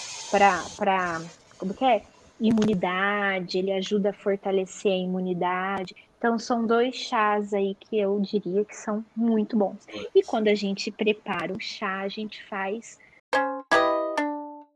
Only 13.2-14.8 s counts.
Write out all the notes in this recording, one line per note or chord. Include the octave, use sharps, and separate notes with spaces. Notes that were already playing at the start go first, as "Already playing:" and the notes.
C#4 C5
E4 G4 B4 D#5
D4